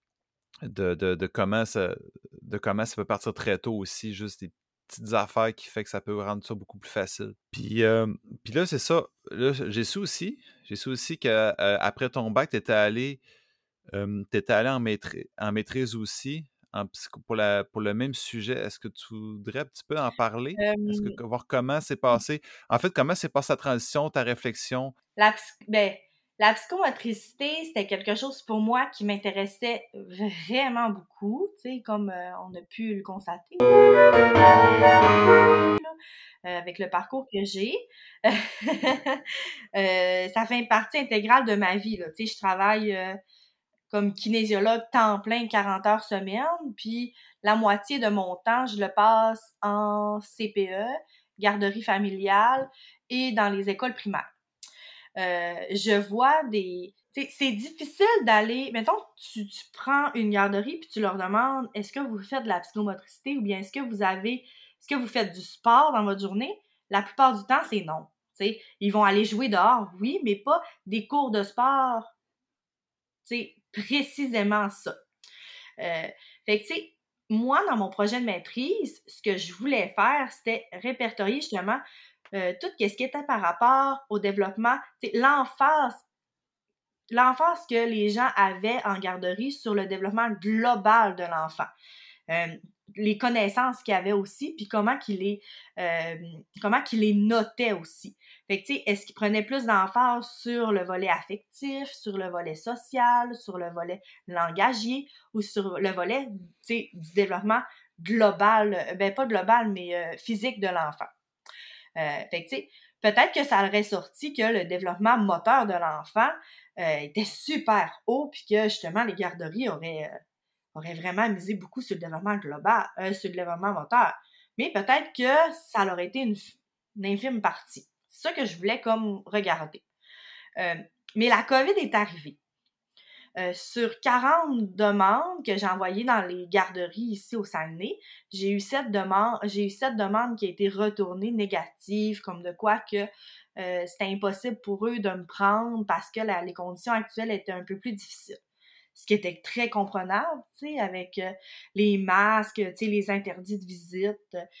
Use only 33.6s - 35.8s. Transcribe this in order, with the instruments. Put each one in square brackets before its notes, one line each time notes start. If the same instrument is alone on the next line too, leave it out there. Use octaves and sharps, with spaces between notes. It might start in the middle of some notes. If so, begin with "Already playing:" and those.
Already playing: [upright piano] B2 B3
[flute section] G#4
B4 D5
[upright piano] A#2 A#3 [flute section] A#4
[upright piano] A2 A3 [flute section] D5 F#5 A#5
[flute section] A#4
D5 F#5 A#5
[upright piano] G#2 G#3 [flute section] D#4
[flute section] F#4 A#4
D#4